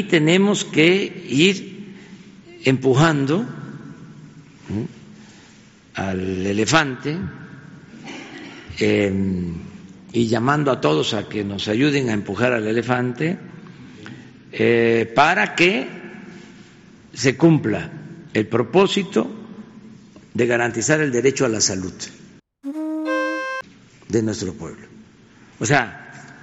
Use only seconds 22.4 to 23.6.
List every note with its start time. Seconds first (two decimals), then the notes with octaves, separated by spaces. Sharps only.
22.64 C#4
22.73 D#4
23.07 C5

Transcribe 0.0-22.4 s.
tenemos que ir empujando al elefante em, y llamando a todos a que nos ayuden a empujar al elefante eh, para que se cumpla el propósito de garantizar el derecho a la salud